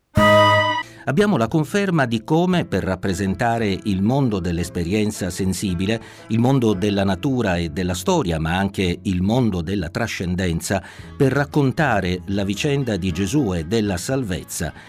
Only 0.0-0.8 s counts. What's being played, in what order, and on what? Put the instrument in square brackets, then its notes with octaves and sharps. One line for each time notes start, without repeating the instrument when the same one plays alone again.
[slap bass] G#2 G#3 [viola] D#4 B5 [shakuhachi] D#5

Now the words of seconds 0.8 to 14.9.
abbiamo la conferma di come, per rappresentare il mondo dell'esperienza sensibile, il mondo della natura e della storia, ma anche il mondo della trascendenza, per raccontare la vicenda di Gesù e della salvezza,